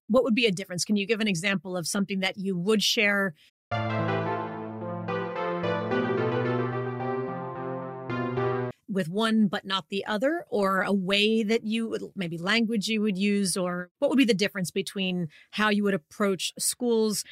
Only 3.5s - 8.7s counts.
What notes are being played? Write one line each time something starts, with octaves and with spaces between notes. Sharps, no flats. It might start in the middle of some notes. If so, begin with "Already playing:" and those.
A2 D5 F5
C5 E5
E3
G4 B4
A2 F4 A4
A2
F3
F3 G4 B4
F3 A4 C5
A2 B4 D5
B2 G4 B4
G4
B2 F4 A4
G4 B4
B2 F4 A4
G4
B2 G4
G4
C3 G4
F3
C3
C3
B2 F4
B2 G4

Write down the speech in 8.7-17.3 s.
with one but not the other, or a way that you would maybe language you would use, or what would be the difference between how you would approach schools?